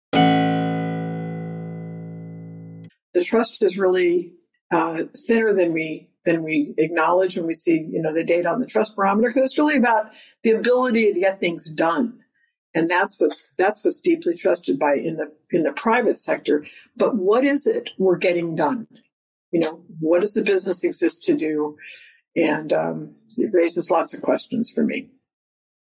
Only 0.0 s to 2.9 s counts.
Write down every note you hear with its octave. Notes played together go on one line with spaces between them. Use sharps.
A1 F#5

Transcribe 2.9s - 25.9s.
the trust is really uh, thinner than we than we acknowledge when we see, you know, the data on the trust barometer. Because it's really about the ability to get things done, and that's what's that's what's deeply trusted by in the in the private sector. But what is it we're getting done? You know, what does the business exist to do? And um, it raises lots of questions for me.